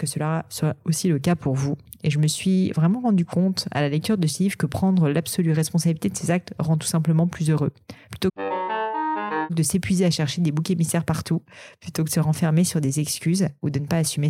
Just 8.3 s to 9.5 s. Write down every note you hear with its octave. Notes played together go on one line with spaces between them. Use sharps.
G2
F#3
A3
D#4
G#3
D#3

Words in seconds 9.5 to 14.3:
que de s'épuiser à chercher des boucs émissaires partout, plutôt que de se renfermer sur des excuses ou de ne pas assumer